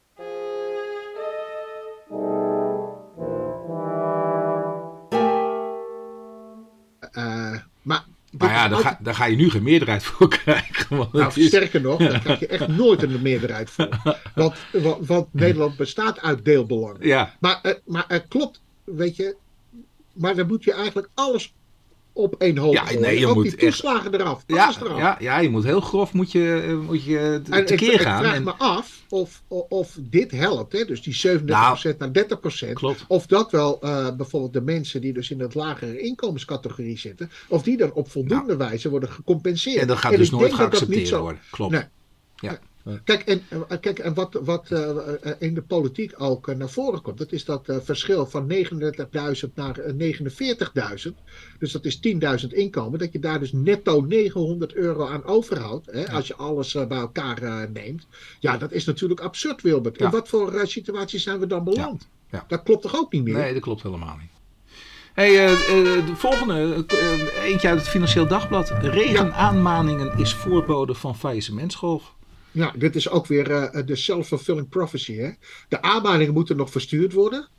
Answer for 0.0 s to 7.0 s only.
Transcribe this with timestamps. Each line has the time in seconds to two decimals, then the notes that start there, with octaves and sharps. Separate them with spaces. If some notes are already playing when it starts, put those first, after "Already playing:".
0.19 F3 G#4
1.16 A4 D#5
2.10 B2 G3 A3 D#4 G#4
3.17 A#1 D#2 A#2 E3 C5
3.66 D#3 E3 G3 E4
5.12 A3 G4 A#4 E5 G5 G#5